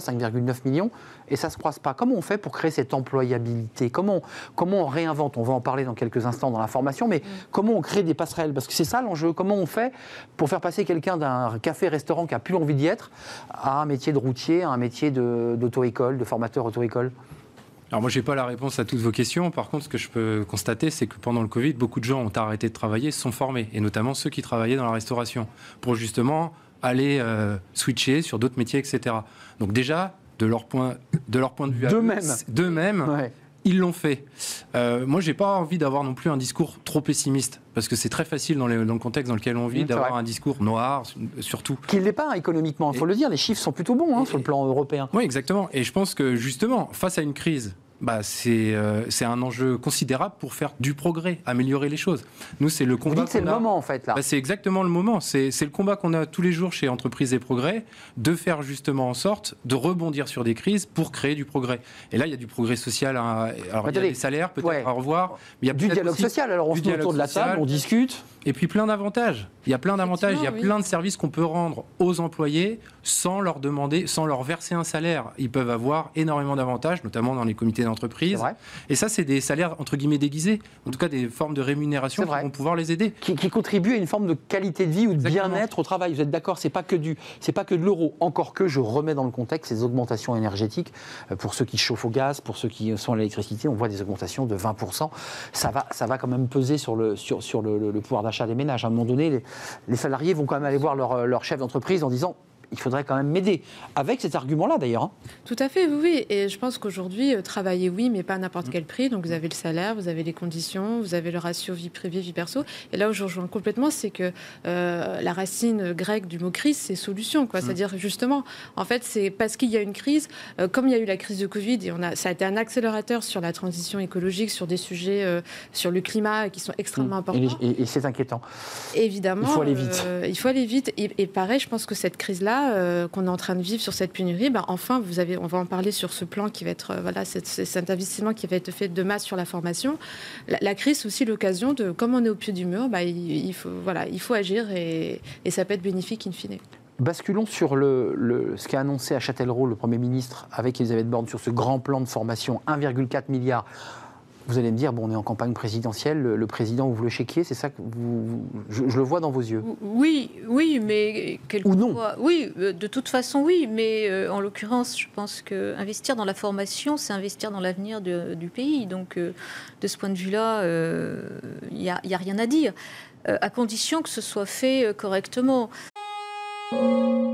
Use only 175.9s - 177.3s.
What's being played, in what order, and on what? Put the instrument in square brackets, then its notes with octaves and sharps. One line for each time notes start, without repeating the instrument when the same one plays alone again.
[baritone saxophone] G#4
[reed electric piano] A#3 C5 C#5